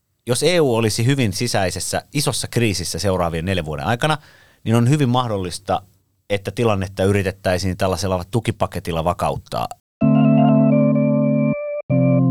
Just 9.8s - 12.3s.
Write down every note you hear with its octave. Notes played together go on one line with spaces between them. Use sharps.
D3 A3 C4 E5
F5
E5
F5
E5
D5
D5
C3 F3 C4 D5